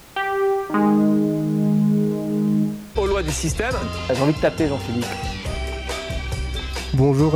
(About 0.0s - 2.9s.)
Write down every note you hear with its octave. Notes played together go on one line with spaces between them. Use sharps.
G4
D#3 G#3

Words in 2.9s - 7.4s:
aux lois du système. J'ai envie de taper Jean-Philippe. Bonjour